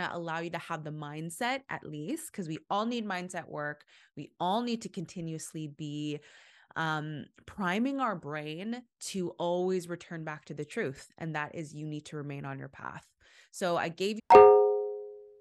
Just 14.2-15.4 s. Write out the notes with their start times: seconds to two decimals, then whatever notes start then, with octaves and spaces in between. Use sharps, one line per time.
14.30 G#4 C5 F#5 A#5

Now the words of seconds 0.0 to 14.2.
to allow you to have the mindset at least because we all need mindset work we all need to continuously be um priming our brain to always return back to the truth and that is you need to remain on your path. So i gave